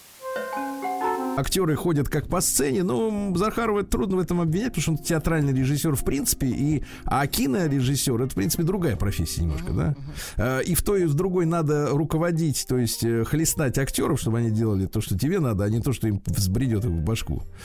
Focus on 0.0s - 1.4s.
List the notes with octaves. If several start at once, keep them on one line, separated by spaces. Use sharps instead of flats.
C5
B4 C#5 E5
C#4 G#5
G4 F#5
D#4 F#4 A4 A#5
C4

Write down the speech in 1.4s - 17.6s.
актеры ходят как по сцене. Ну, Захарова трудно в этом обвинять, потому что он театральный режиссер в принципе, и, а кинорежиссер это, в принципе, другая профессия немножко, mm-hmm. да? И в той, и в другой надо руководить, то есть э, хлестать актеров, чтобы они делали то, что тебе надо, а не то, что им взбредет в башку.